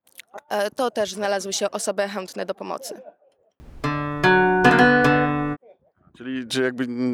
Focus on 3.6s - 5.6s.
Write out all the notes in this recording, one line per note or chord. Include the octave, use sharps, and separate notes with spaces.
D3
F#3
D3 B3
A#3
B3
D3